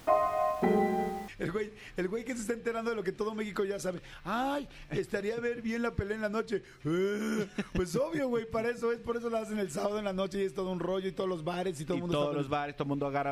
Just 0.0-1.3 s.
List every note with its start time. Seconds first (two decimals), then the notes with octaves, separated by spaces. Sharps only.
0.07 D#5 F5 F#5 C6
0.62 F#3 G#3 A3 G5 B6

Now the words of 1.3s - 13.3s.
El güey, el güey que se está enterando de lo que todo México ya sabe. Ay, estaría ver bien la pelea en la noche. Eh, pues obvio, güey, para eso es. Por eso la hacen el sábado en la noche y es todo un rollo y todos los bares y todo el mundo todos está los bares, todo el mundo agarra